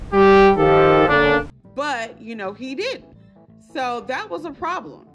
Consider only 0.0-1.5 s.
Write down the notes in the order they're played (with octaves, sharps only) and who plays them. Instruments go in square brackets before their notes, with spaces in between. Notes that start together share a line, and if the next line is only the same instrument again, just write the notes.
[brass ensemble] G3 G4
D#3 F3 G4 A4
D3 A#3 C#4 D4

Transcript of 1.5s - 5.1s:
But, you know, he didn't. So that was a problem.